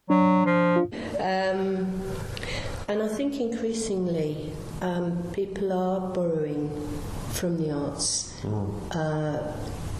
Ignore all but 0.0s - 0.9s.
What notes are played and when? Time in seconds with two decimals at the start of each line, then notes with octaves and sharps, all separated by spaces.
0.10 F#3 D4
0.46 F3
0.76 F4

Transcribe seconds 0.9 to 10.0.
Um, and I think increasingly um, people are borrowing from the arts. Uh,